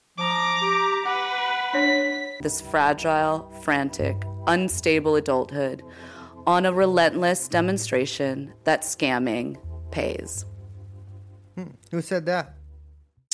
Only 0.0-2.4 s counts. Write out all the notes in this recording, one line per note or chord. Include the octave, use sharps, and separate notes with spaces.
F3 A#5 D6
G4
B4 F#5
D4 C#5 B6